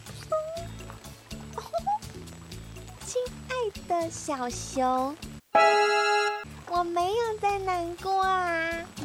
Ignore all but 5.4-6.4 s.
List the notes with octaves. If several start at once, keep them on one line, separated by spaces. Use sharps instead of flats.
G#4 E5 G#5 E6 F6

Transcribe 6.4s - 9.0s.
我没有在难过啊。